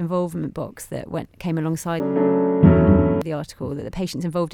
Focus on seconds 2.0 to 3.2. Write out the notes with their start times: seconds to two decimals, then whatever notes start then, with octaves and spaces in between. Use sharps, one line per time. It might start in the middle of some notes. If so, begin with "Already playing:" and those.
Already playing: C#3 F#3 A3 D4
2.15 C#3 F#3 A3 D4
2.63 E2 G2 B2 F#3 A3 C#4 E4
2.87 E2 G2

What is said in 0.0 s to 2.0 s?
involvement box that went came alongside